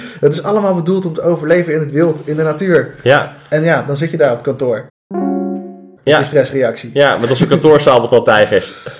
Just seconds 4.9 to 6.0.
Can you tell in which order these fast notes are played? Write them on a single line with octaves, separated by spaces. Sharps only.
G3 F4 F#4 C#4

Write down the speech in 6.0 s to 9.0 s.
Ja. die stressreactie. ja want als een kantoorzaal wat al tijgers.